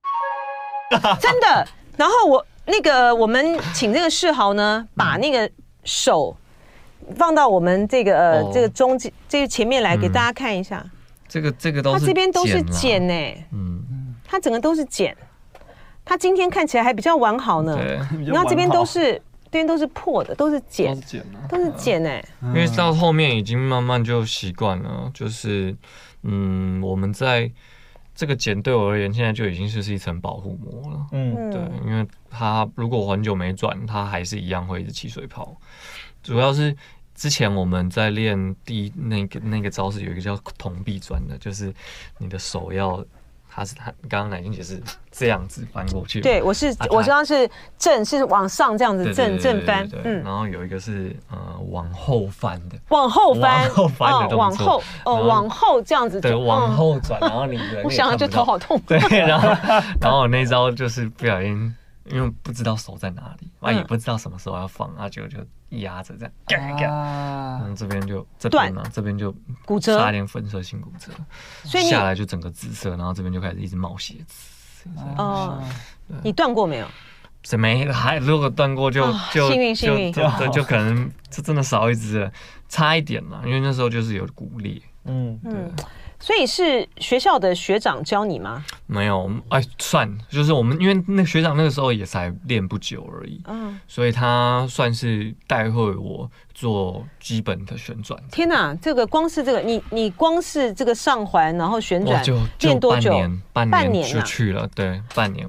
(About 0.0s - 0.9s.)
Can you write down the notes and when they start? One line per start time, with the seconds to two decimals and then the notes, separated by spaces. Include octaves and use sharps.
0.04 C#6
0.13 A#5
0.21 C#5
0.30 G#5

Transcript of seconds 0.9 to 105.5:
真的。然后我那个我们请这个世豪呢，把那个手放到我们这个呃这个中间这个前面来给大家看一下。这个这个都是，它这边都是茧呢，嗯，它整个都是茧，它今天看起来还比较完好呢。对，然后这边都是，这边都是破的，都是茧，都是茧哎。因为到后面已经慢慢就习惯了，就是嗯，我们在这个茧对我而言，现在就已经是是一层保护膜了。嗯，对，因为它如果很久没转，它还是一样会一直起水泡，主要是。之前我们在练第一那个那个招式，有一个叫铜壁砖的，就是你的手要，他是他刚刚乃菁姐是这样子翻过去，对我是、啊、我刚刚是正是往上这样子正正翻，嗯，然后有一个是呃往后翻的，往后翻，往后翻的动作，往后哦往后这样子，对，往后转，然后你人 我想想就头好痛， 对，然后然后我那招就是不小心。因为不知道手在哪里，啊，也不知道什么时候要放，啊，就就压着这样，啊，嗯，这边就这边呢，这边就骨折，差点粉碎性骨折，所以下来就整个紫色，然后这边就开始一直冒血丝。哦，你断过没有？这没，还如果断过就就幸运幸运，对，就可能就真的少一只了，差一点嘛，因为那时候就是有骨裂，嗯，对。所以是学校的学长教你吗？没有，哎，算就是我们，因为那学长那个时候也才练不久而已，嗯，所以他算是带会我做基本的旋转。天哪，这个光是这个，你你光是这个上环然后旋转，就练多久？半年，半年就去了，对，半年。